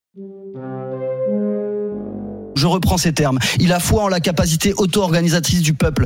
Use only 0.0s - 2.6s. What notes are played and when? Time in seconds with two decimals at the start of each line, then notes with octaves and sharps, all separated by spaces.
0.16 G3
0.54 C3
0.92 C5
1.26 G#3
1.91 G1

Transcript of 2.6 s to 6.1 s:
Je reprends ces termes. Il a foi en la capacité auto-organisatrice du peuple.